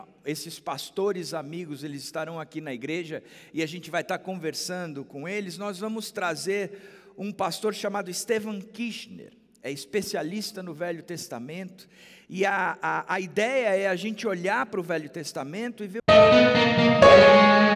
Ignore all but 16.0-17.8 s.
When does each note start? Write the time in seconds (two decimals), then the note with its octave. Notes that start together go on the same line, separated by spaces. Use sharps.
16.09 A3 D#5
16.32 B3
16.55 A#3
16.78 A#3
17.02 G#3 C#5
17.12 G3
17.22 G#3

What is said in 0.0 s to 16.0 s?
esses pastores amigos, eles estarão aqui na igreja e a gente vai estar conversando com eles. Nós vamos trazer um pastor chamado Stephen Kirchner, é especialista no Velho Testamento, e a, a, a ideia é a gente olhar para o Velho Testamento e ver